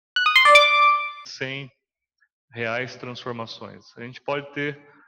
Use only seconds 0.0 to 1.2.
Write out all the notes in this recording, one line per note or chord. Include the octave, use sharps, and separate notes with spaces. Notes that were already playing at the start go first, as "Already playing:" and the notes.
F#6
D#6
C6
D5
D6